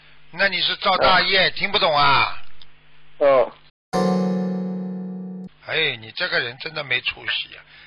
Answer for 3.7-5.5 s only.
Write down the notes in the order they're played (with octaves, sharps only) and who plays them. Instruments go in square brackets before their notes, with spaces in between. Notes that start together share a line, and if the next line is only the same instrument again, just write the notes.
[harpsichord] D3 E3 F#3 A#3 C5 D5